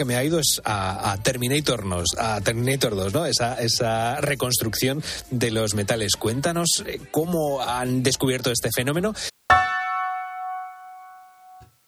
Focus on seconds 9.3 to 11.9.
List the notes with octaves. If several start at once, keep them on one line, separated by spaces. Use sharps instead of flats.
F#5 C#6 E6 A6